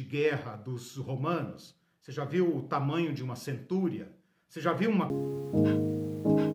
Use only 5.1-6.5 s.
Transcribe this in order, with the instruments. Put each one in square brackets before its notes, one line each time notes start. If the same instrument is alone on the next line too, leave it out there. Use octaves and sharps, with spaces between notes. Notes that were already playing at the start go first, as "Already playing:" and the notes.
Already playing: [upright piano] C#3 G#3 F4 G#4
G#2 D#3 A#3
D#3 G#3 C#4